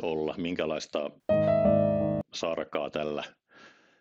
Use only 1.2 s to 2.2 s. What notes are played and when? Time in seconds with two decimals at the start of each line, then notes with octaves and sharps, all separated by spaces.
1.29 G#2 D#3 D#5
1.47 E5
1.64 G#2 D#3 D5
2.00 D#3